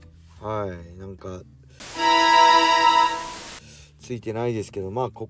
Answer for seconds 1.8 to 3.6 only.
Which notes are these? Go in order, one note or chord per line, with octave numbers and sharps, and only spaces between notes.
E4 B4 A#5 B5